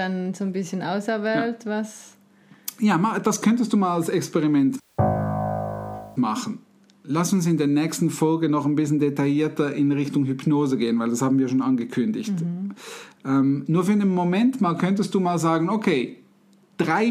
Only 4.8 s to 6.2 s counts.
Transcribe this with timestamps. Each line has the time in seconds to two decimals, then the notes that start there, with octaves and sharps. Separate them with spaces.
4.98 G#1